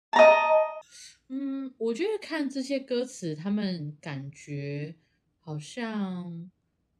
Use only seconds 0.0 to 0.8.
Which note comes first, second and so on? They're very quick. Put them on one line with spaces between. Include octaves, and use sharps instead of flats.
A5 A#5 D#5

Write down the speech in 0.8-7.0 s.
嗯，我觉得看这些歌词，他们感觉好像。